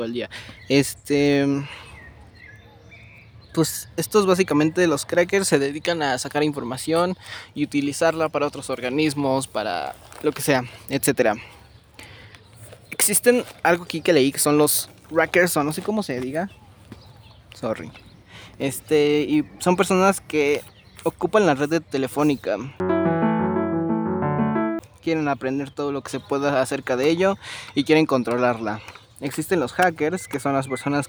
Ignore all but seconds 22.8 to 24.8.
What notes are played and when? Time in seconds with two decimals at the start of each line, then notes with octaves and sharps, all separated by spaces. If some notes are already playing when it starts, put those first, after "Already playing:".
Already playing: F#2
22.89 E4
23.05 E3
23.22 A3
23.39 F#2
23.56 E4
23.72 E3
23.89 A3
24.05 F#2
24.22 D3
24.38 A3
24.55 E4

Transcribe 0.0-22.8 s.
el día. Este pues estos básicamente los crackers se dedican a sacar información y utilizarla para otros organismos, para lo que sea, etcétera. Existen algo aquí que leí que son los crackers o no sé cómo se diga. Sorry. Este, y son personas que ocupan la red de telefónica,